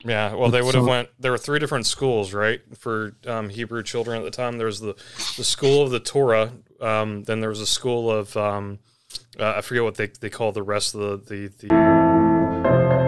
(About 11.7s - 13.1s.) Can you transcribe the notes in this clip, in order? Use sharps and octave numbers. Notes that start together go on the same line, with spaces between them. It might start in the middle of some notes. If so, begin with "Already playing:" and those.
Already playing: F2 E3 A3
F2
E3 A3
F2
C3 F3 C5
C5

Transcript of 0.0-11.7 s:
yeah. Well, they But would have so- went. There were three different schools, right, for um, Hebrew children at the time. There was the the school of the Torah. Um, then there was a school of um, uh, I forget what they, they call the rest of the the